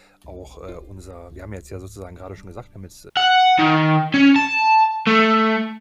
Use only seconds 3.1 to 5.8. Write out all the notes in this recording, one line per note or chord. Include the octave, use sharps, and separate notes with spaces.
F#5
D#3
C#4
A5
A3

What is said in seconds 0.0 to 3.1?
auch äh, unser, wir haben jetzt ja sozusagen gerade schon gesagt, wir haben jetzt äh,